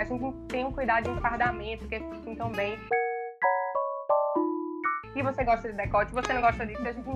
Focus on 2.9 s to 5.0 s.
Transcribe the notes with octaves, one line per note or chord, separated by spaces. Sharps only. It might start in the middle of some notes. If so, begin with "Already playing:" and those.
A#4 F#5 G#6 C#7
C#5 F#5 A#5 B5 G#6 B6
C#5 D#5 B5 C#6
D5 D#5 G5 A5 C6 D6
D#4 F4 B5
D6 E6 F#6 A#6 C#7